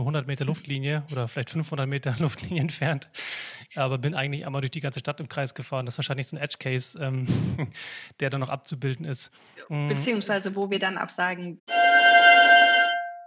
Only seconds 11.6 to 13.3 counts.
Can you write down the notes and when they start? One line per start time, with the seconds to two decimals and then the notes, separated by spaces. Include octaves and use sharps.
11.72 F5 G6